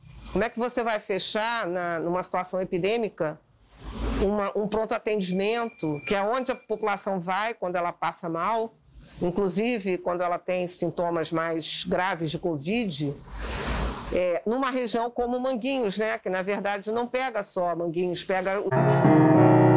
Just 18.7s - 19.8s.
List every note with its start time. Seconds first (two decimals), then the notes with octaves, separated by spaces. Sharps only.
18.71 C3
18.76 A#1 C#3
19.00 B2
19.04 C3 D#3
19.34 B2 F#3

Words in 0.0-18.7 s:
Como é que você vai fechar na, numa situação epidêmica uma, um pronto atendimento, que é onde a população vai quando ela passa mal, inclusive quando ela tem sintomas mais graves de Covid, é, numa região como Manguinhos, né, que na verdade não pega só Manguinhos, pega o